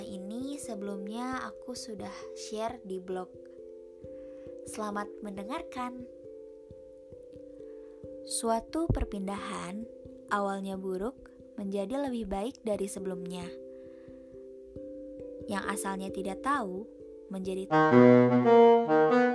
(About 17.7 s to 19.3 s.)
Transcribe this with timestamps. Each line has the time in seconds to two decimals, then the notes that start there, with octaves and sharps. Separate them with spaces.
17.71 D#3
17.91 B2
18.29 B2
18.44 A#3
18.87 D#3
19.10 B3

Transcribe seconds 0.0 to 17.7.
ini sebelumnya aku sudah share di blog. Selamat mendengarkan. Suatu perpindahan awalnya buruk menjadi lebih baik dari sebelumnya. Yang asalnya tidak tahu menjadi